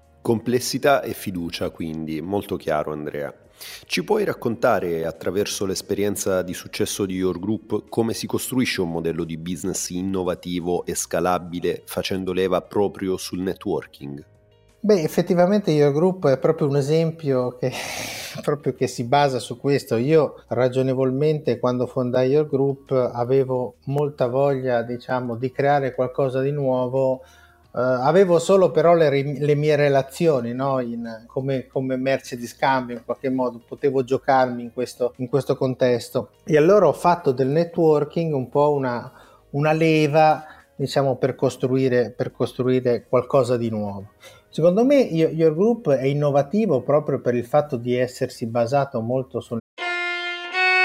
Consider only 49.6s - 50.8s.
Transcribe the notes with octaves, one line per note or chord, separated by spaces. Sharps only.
F4
F#4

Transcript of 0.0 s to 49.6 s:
Complessità e fiducia, quindi, molto chiaro Andrea. Ci puoi raccontare attraverso l'esperienza di successo di Your Group come si costruisce un modello di business innovativo e scalabile facendo leva proprio sul networking? Beh, effettivamente Your Group è proprio un esempio che, proprio che si basa su questo. Io ragionevolmente quando fondai Your Group avevo molta voglia, diciamo, di creare qualcosa di nuovo Uh, avevo solo però le, le mie relazioni no? in, come, come, merce di scambio in qualche modo, potevo giocarmi in questo, in questo contesto e allora ho fatto del networking un po' una, una leva diciamo per costruire, per costruire qualcosa di nuovo. Secondo me Your Group è innovativo proprio per il fatto di essersi basato molto sul